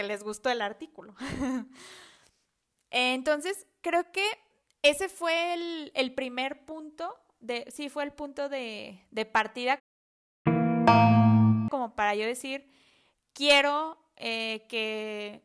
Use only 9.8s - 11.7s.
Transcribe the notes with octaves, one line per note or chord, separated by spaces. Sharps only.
E3 A#3
A2 A#3